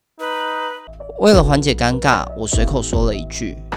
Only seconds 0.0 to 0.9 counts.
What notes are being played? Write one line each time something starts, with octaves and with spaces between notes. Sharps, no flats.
D#4 B4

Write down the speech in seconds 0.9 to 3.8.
为了缓解尴尬，我随口说了一句。